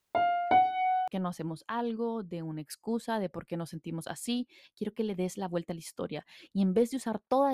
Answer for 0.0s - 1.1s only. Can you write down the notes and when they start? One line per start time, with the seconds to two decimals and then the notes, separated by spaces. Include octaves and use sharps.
0.15 F5
0.51 F#5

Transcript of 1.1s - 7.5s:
qué no hacemos algo, de una excusa, de por qué nos sentimos así. Quiero que le des la vuelta a la historia y en vez de usar toda